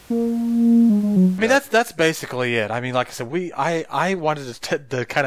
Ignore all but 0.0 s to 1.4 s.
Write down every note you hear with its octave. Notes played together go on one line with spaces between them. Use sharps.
A#3
G#3
G#3
F#3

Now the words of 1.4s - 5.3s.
mean got. that's that's basically it. I mean, like I said, we I I wanted to, t- to kind